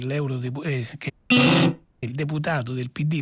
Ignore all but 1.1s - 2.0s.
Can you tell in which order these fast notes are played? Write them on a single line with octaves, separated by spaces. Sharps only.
B3 C#3 C4 E3 F#3